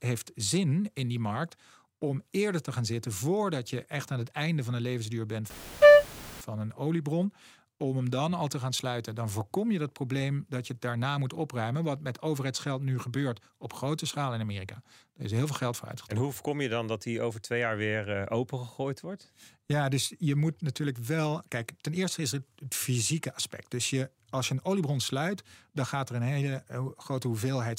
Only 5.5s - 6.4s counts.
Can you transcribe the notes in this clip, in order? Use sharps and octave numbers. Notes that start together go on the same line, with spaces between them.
D5